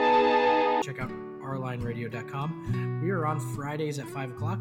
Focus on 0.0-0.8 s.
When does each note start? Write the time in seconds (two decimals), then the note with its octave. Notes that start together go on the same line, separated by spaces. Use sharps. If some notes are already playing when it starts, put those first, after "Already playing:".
Already playing: B3 D#4 G#4 A5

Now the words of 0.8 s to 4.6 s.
check out rlineradio.com. We are on Fridays at 5 o'clock.